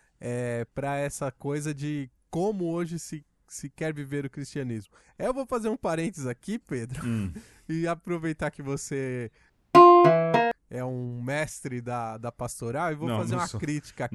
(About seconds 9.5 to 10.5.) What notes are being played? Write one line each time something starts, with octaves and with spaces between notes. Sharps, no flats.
F4
E3
A#3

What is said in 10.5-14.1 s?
é um mestre da, da pastoral e vou não, fazer não uma sou, crítica aqui.